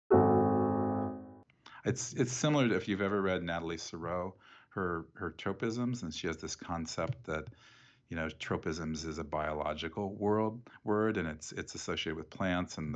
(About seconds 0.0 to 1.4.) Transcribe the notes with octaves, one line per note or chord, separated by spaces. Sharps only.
G#1 F#2 F#4 A4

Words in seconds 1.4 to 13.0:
It's it's similar to if you've ever read Nathalie Sarraute, her her tropisms, and she has this concept that you know, tropisms is a biological world word, and it's it's associated with plants, and